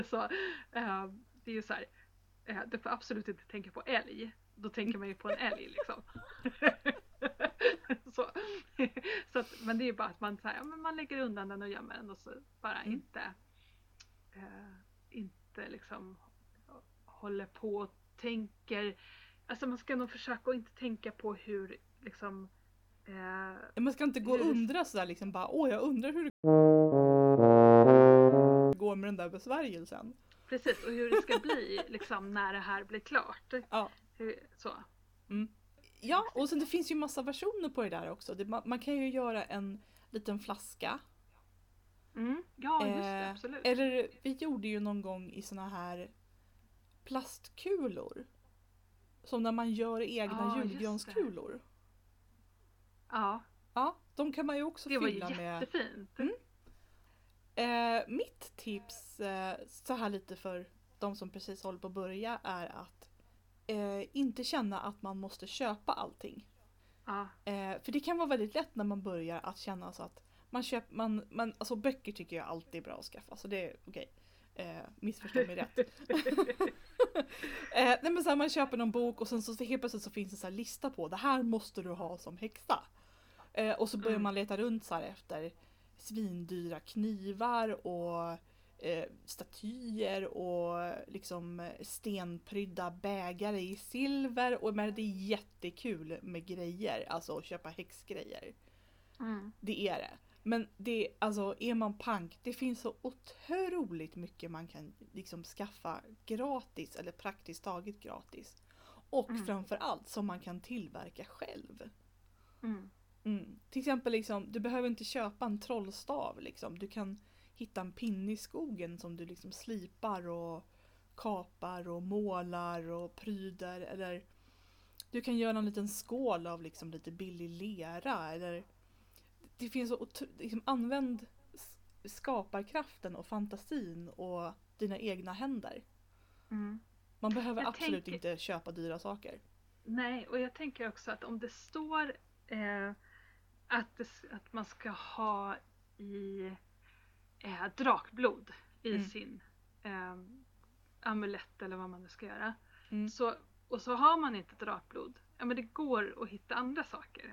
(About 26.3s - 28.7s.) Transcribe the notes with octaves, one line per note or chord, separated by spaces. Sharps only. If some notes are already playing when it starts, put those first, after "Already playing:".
D#3
C#3
A#2
C3
C#3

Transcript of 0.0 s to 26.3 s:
så, äh, det är ju så här, äh, du får absolut inte tänka på älg. Då tänker man ju på en älg liksom. så, så att, men det är bara att man, så här, man lägger undan den och gömmer den och så bara mm. inte, äh, inte liksom håller på och tänker. Alltså man ska nog försöka att inte tänka på hur liksom Eh, man ska inte gå och undra sådär liksom bara åh jag undrar hur det